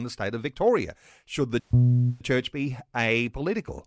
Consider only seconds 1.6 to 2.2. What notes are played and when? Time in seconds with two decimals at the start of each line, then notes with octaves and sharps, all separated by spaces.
1.73 B2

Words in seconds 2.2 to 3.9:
church be apolitical?